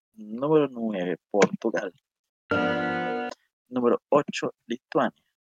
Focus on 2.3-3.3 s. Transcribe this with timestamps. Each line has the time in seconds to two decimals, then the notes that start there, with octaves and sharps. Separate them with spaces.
2.51 F3 B3 D4 A#4 F6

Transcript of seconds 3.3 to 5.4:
Número 8 Lituania.